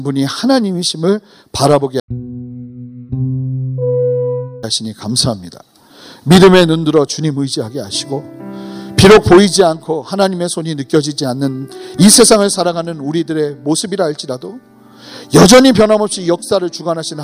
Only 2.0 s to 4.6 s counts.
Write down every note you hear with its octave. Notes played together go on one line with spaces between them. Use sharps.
B2
C3
B4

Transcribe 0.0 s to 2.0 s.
분이 하나님이심을 바라보게